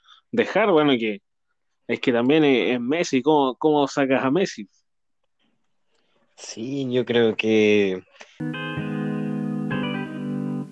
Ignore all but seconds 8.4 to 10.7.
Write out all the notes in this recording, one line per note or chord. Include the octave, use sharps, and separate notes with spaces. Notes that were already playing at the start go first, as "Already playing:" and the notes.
Already playing: D#3 B3
G#4 C5
D#3 G#3 B3
D3 G3 B3 G#4 C5
B4 D5
G4 B4
D#4